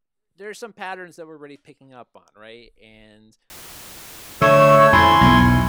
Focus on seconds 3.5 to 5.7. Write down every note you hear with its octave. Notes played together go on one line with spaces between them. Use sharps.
D3 A3 C#5 E6
F2 E4 G#5 C6
B1 E2